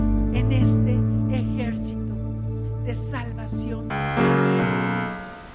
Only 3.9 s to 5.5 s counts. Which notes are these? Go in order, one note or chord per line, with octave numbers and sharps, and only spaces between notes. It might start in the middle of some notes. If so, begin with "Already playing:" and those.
Already playing: C#2
C#3 F#3 A#3
B1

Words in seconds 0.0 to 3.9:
en este ejército de salvación,